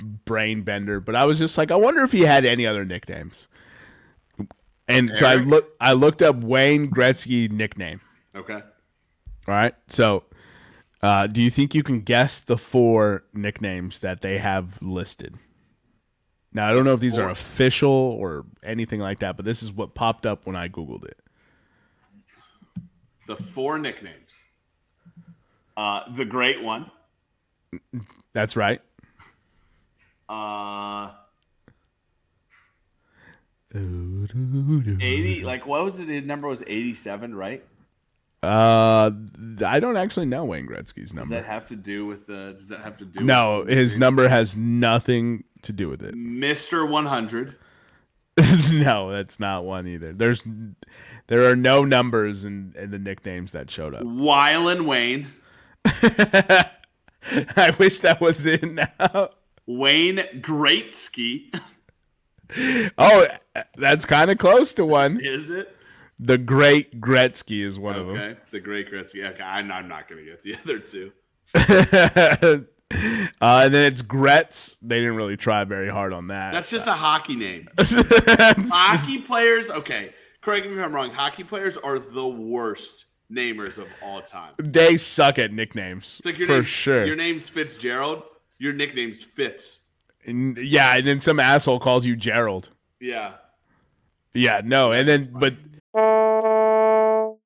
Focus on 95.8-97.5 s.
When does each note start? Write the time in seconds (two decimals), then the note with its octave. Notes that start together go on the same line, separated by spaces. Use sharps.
95.95 A3
96.42 A3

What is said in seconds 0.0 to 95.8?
brain bender, but I was just like I wonder if he had any other nicknames. And so I look I looked up Wayne Gretzky nickname. Okay. All right. So uh, do you think you can guess the four nicknames that they have listed? Now I don't know if these are official or anything like that, but this is what popped up when I googled it. The four nicknames. Uh, the Great One. That's right. Uh, 80 like what was it his number was 87 right Uh, I don't actually know Wayne Gretzky's number does that have to do with the does that have to do no, his number has nothing to do with it. mr 100 no, that's not one either. There's there are no numbers in, in the nicknames that showed up. wylan wayne I wish that was in now. wayne greatsky Oh, that's kind of close to one. is it The Great Gretzky is one of them. okay the great Gretzky. okay I'm, I'm not gonna get the other two uh, and then it's Gretz. They didn't really try very hard on that. that's just a hockey name hockey players okay correct me if i'm wrong hockey players are the worst namers of all time they suck at nicknames It's like your for name, sure. Your name's Fitzgerald. Your nickname's Fitz. And- yeah, and then some asshole calls you Gerald. Yeah. Yeah, no, and then but